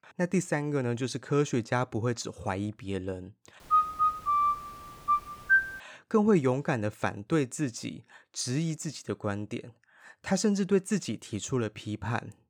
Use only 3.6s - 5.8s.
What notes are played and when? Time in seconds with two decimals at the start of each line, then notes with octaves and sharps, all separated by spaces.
3.71 D#6
3.99 D#6
4.26 D6
5.08 D6
5.50 G6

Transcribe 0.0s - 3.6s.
那第三个呢，就是科学家不会只怀疑别人，